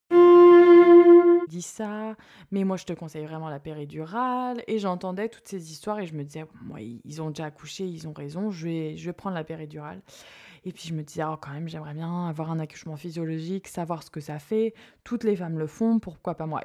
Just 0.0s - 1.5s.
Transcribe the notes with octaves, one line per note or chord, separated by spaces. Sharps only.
F4